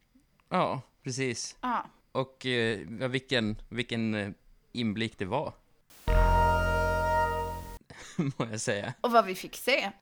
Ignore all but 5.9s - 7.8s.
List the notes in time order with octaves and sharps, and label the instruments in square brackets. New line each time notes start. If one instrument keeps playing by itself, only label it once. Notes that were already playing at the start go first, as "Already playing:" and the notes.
[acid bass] F1 [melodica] A#4 D#5 A#5